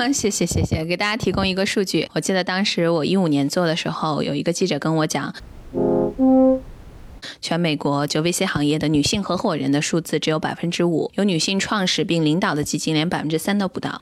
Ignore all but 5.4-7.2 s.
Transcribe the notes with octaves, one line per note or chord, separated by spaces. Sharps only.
C3 F3 G#3
C4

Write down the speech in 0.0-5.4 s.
谢谢谢谢，给大家提供一个数据，我记得当时我一五年做的时候，有一个记者跟我讲。